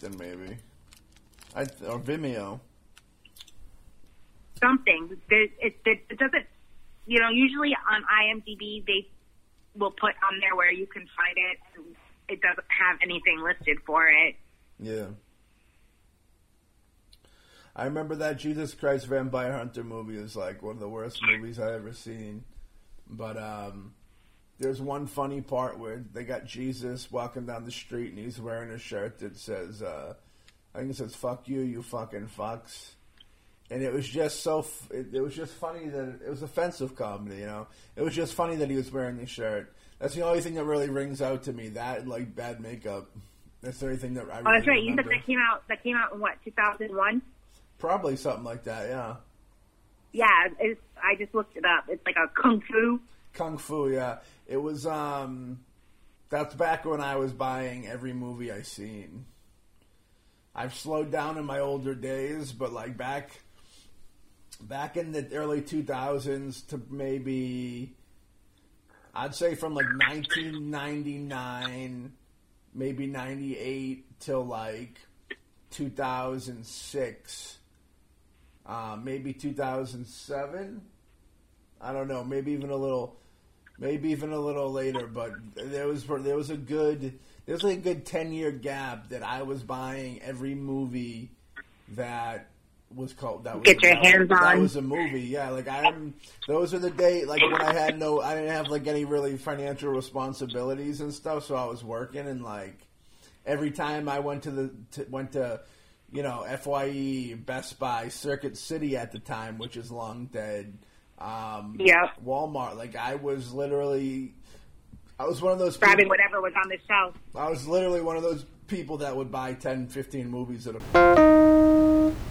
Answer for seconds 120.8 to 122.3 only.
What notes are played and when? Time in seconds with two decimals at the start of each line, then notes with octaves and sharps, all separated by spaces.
120.95 F4 C5 F5
121.17 D#4 D#5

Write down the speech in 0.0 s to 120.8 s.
Then maybe, I, or Vimeo something. It, it, it doesn't, you know, usually on IMDb they will put on there where you can find it, and it doesn't have anything listed for it. Yeah. I remember that Jesus Christ Vampire Hunter movie is like one of the worst movies I ever seen. But um, there's one funny part where they got Jesus walking down the street and he's wearing a shirt that says, uh, I think it says "fuck you, you fucking fucks." And it was just so. F- it, it was just funny that it was offensive comedy. You know, it was just funny that he was wearing the shirt. That's the only thing that really rings out to me. That like bad makeup. That's the only thing that I. Oh, Really that's right. You said that came out. That came out in what 2001. Probably something like that. Yeah. Yeah, it's, I just looked it up. It's like a kung fu. Kung Fu, yeah. It was um that's back when I was buying every movie I seen. I've slowed down in my older days, but like back back in the early 2000s to maybe I'd say from like 1999 maybe 98 till like 2006 uh, maybe 2007 I don't know, maybe even a little, maybe even a little later. But there was there was a good there was like a good ten year gap that I was buying every movie that was called that was Get your that, hands that on. was a movie. Yeah, like I'm. Those are the day like when I had no, I didn't have like any really financial responsibilities and stuff, so I was working and like every time I went to the to, went to you know Fye, Best Buy, Circuit City at the time, which is long dead. Um, Yeah. Walmart. Like I was literally, I was one of those Grabbing people, whatever was on the shelf. I was literally one of those people that would buy 10, 15 movies at a